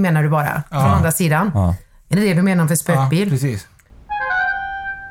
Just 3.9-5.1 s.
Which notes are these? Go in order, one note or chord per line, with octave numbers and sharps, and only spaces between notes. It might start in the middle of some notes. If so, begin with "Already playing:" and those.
G#5
C5
F#5
G5